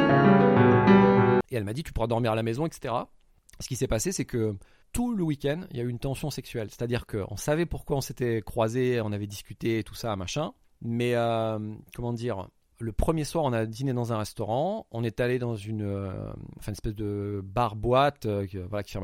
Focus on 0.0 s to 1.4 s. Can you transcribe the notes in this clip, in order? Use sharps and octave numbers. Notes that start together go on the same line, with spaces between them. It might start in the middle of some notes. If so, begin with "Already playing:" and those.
Already playing: D#3 F3 A3 C#4
C#3
G3
B3
B2
B2
G3
B3
B2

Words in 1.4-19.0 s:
Et elle m'a dit, tu pourras dormir à la maison, etc. Ce qui s'est passé, c'est que tout le week-end, il y a eu une tension sexuelle. C'est-à-dire qu'on savait pourquoi on s'était croisés, on avait discuté, tout ça, machin. Mais, euh, comment dire, le premier soir, on a dîné dans un restaurant. On est allé dans une, euh, enfin, une espèce de bar-boîte euh, voilà, qui ferme